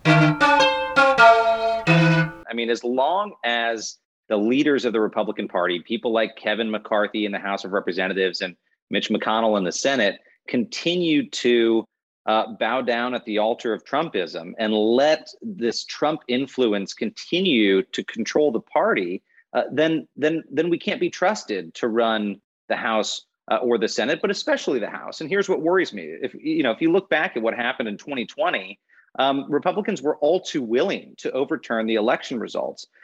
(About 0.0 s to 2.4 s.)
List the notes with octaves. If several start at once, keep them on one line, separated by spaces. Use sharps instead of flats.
D3
C#4
C5
C4
A3
D#3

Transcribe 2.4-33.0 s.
I mean, as long as the leaders of the Republican Party, people like Kevin McCarthy in the House of Representatives and Mitch McConnell in the Senate, continue to uh, bow down at the altar of Trumpism and let this Trump influence continue to control the party, uh, then then then we can't be trusted to run the House uh, or the Senate, but especially the House. And here's what worries me: if you know, if you look back at what happened in 2020, um, Republicans were all too willing to overturn the election results.